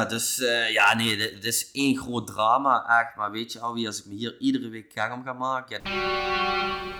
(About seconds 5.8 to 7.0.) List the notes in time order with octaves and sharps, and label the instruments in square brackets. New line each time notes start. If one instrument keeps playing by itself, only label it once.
[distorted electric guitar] G3 [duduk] F#4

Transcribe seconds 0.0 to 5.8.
Dus eh, ja, nee, dit is één groot drama, echt. Maar weet je, Alwie, als ik me hier iedere week gang om ga maken, ja,